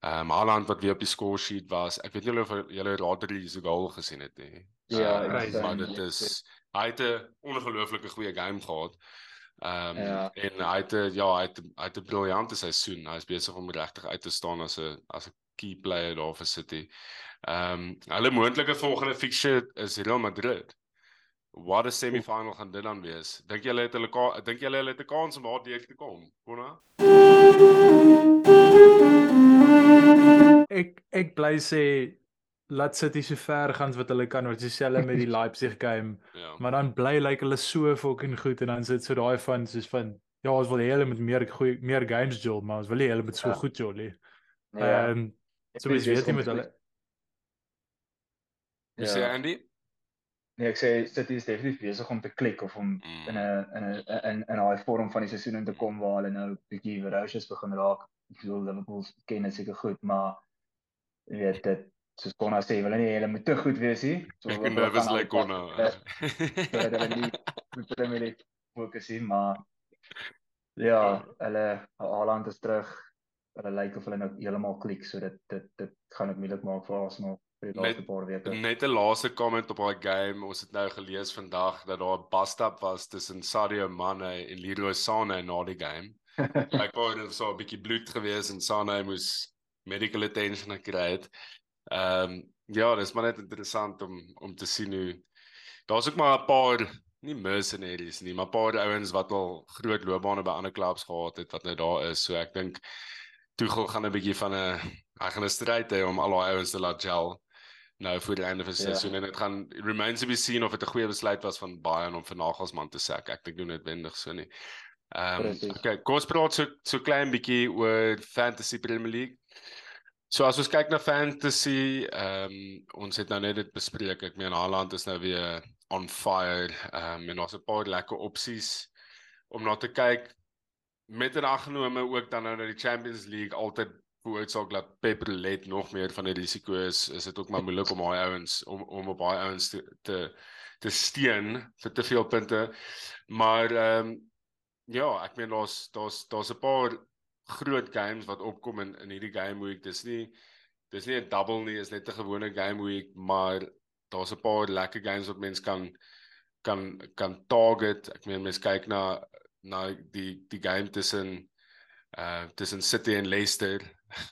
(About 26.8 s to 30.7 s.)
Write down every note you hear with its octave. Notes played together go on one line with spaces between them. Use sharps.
G4
G4
D#4
G4
G#4
D4
C4
D4
D4